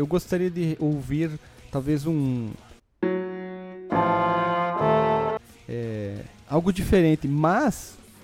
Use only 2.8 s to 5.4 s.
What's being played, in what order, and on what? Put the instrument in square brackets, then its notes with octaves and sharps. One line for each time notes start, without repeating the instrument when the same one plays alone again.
[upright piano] F#3
[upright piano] A1 A5 [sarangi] F3
[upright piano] D#1 [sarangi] A3